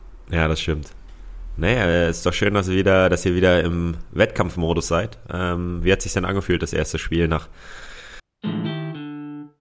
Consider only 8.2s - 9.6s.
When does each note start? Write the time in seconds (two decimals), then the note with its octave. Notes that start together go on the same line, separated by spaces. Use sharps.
8.44 A2 D3 E3 F3 G#3 A3
8.64 D#3 E4 G4
8.95 D3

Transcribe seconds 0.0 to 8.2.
Ja, das stimmt. Naja, ist doch schön, dass ihr wieder, dass ihr wieder im Wettkampfmodus seid. Ähm, wie hat sich denn angefühlt, das erste Spiel nach